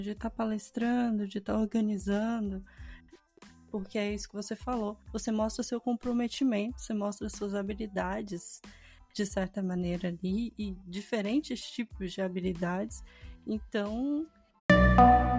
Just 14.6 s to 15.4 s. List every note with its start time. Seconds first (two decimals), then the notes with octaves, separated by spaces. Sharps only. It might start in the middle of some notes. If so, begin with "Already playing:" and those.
14.70 B1 D5
14.98 B3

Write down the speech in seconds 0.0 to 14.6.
De estar tá palestrando, de estar tá organizando. Porque é isso que você falou. Você mostra seu comprometimento, você mostra suas habilidades, de certa maneira, ali, e diferentes tipos de habilidades. Então,